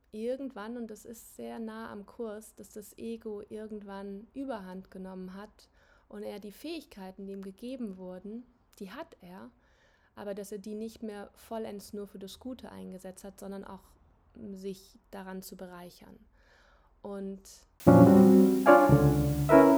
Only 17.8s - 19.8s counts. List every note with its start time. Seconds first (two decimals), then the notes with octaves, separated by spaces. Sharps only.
17.86 F2 A#2 F3 F#3 C#4 D4
18.06 G3 C4 F#4
18.66 D4 F4 C#5 D5 F5 G#5
18.89 C#2 D3
19.49 C#4 E4 A#4 B4 E5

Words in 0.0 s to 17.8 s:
irgendwann, und das ist sehr nah am Kurs, dass das Ego irgendwann überhand genommen hat und er die Fähigkeiten, die ihm gegeben wurden, die hat er, aber dass er die nicht mehr vollends nur für das Gute eingesetzt hat, sondern auch sich daran zu bereichern. Und